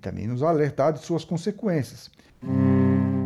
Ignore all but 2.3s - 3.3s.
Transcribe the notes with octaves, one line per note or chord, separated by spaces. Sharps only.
G2 C3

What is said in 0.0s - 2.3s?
também nos alertar de suas consequências.